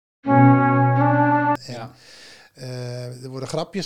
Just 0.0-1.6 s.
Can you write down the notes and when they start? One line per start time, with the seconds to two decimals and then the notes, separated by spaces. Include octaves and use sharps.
0.24 B2 C#4
0.95 C#4
1.01 D4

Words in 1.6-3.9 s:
En ja. uh, er worden grapjes